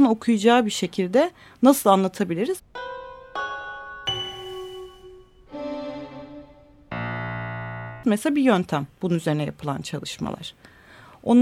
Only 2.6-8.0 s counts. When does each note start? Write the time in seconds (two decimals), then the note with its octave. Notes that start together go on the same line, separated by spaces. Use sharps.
2.75 B4 C5
3.35 G#4 C#5 C#6 F#6
4.07 F#4 G5 F#7
5.51 C#3 C4 D4
6.91 A#1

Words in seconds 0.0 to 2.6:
okuyacağı bir şekilde nasıl anlatabiliriz?